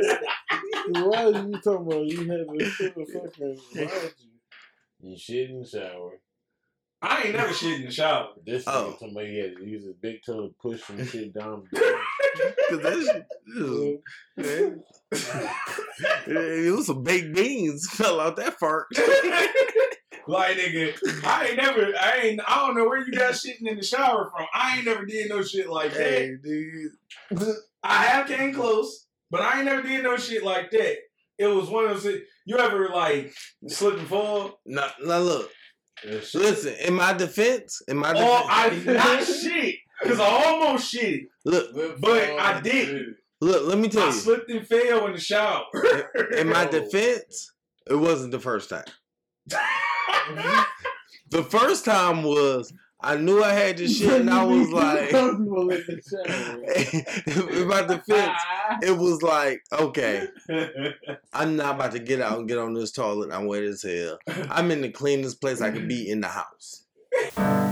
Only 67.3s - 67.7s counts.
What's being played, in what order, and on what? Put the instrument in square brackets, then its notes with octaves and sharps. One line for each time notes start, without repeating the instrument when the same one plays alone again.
[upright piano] G2 [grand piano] B2 D3